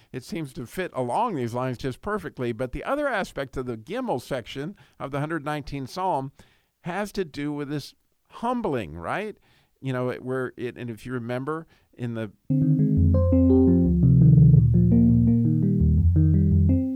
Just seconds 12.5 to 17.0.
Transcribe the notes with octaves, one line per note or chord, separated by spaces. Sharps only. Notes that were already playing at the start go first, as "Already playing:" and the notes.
Already playing: D3 C4
D#3
G#3
F2
C5
C4
G4
F3
D2
C3
D#3
D2
A#2
F3
A#3
A#2
A#3
D#3
G3
D#2
F2
D#3
G3
F2
C4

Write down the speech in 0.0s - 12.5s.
it seems to fit along these lines just perfectly. But the other aspect of the Gimel section of the 119th Psalm has to do with this humbling, right? You know, where it, and if you remember in the